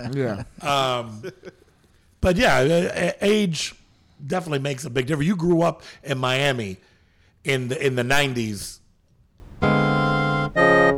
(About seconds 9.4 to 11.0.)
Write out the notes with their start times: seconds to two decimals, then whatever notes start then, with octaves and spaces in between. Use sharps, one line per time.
9.62 D3 G#3 B3 C4 F5 C6
10.56 C#3 F3 D#5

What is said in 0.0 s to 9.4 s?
Yeah. But yeah, a- a- age definitely makes a big difference. You grew up in Miami in the in the '90s.